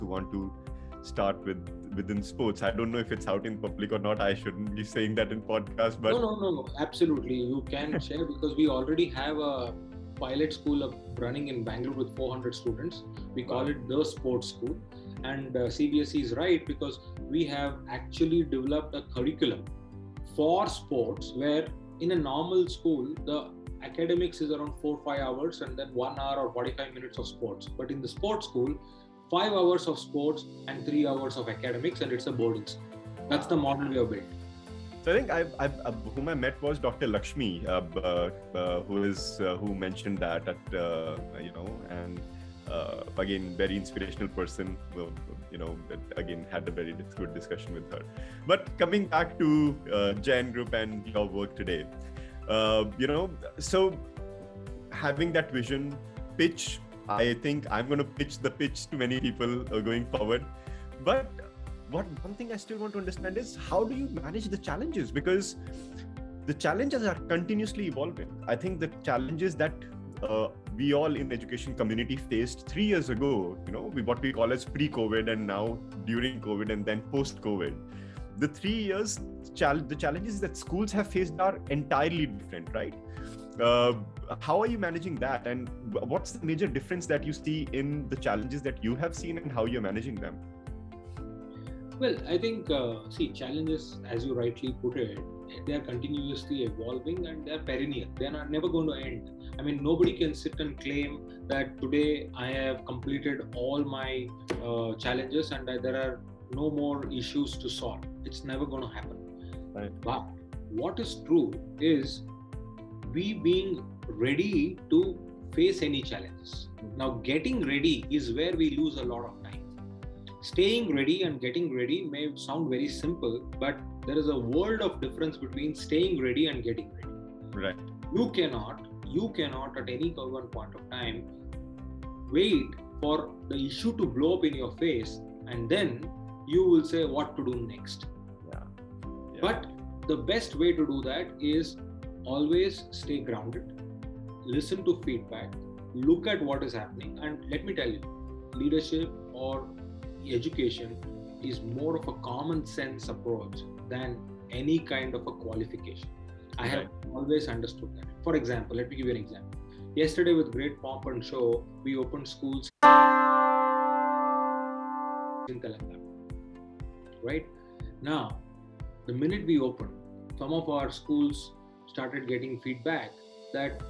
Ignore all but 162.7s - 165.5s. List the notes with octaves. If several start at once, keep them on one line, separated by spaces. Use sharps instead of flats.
C4 D4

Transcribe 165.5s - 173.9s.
in Telangana. Right now, the minute we opened, some of our schools started getting feedback that